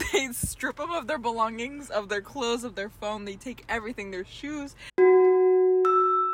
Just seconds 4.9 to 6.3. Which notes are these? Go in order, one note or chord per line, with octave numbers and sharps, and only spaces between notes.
F#4
F#4
E6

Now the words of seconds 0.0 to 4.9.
They strip them of their belongings, of their clothes, of their phone. They take everything, their shoes,